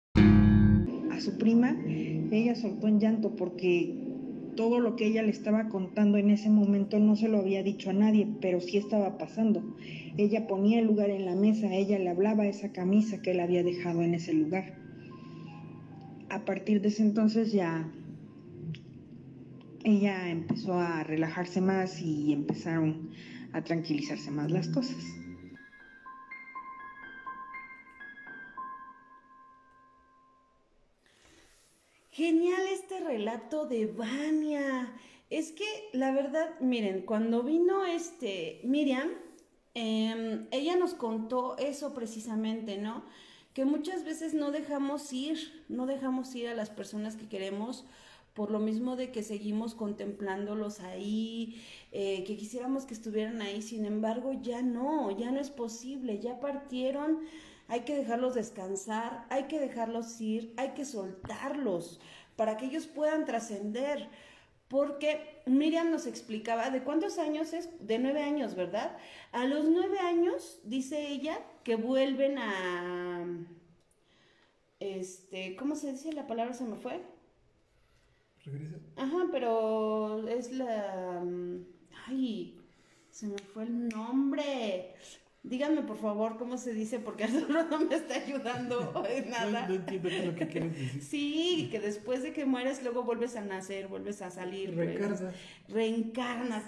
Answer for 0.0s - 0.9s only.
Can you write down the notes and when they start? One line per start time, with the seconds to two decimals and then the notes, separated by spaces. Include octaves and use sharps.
0.16 F#1 G#2 F3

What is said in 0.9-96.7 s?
a su prima, ella soltó en llanto porque todo lo que ella le estaba contando en ese momento no se lo había dicho a nadie, pero sí estaba pasando. Ella ponía el lugar en la mesa, ella le hablaba esa camisa que él había dejado en ese lugar. A partir de ese entonces ya ella empezó a relajarse más y empezaron a tranquilizarse más las cosas. Genial este relato de Vania. Es que la verdad, miren, cuando vino este Miriam, em, ella nos contó eso precisamente, ¿no? Que muchas veces no dejamos ir, no dejamos ir a las personas que queremos por lo mismo de que seguimos contemplándolos ahí, eh, que quisiéramos que estuvieran ahí, sin embargo ya no, ya no es posible, ya partieron hay que dejarlos descansar, hay que dejarlos ir, hay que soltarlos para que ellos puedan trascender. Porque Miriam nos explicaba, ¿de cuántos años es? De nueve años, ¿verdad? A los nueve años, dice ella, que vuelven a... Este, ¿cómo se dice? La palabra se me fue. Regresa. Ajá, pero es la... Ay, se me fue el nombre. Díganme por favor cómo se dice porque Arturo no me está ayudando en nada. No, entiendo lo que quieres decir. Sí, que después de que mueres luego vuelves a nacer, vuelves a salir. Reencarnas. Reencarnas.